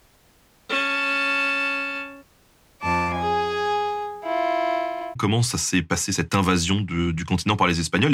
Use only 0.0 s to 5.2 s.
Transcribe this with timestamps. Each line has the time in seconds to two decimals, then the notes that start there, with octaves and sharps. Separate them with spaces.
0.69 C#4 A5
2.83 F2 A5 D6
3.17 G#4 G#5
4.24 E4 F4